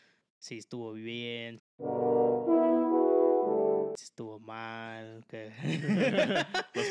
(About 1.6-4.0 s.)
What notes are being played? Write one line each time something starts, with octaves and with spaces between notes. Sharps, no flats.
G2 B2 D3 A#4
B3 E4
E4 F#4 G#4 B4
D3 G3 A3 G4 A4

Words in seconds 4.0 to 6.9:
si estuvo mal. Que... Las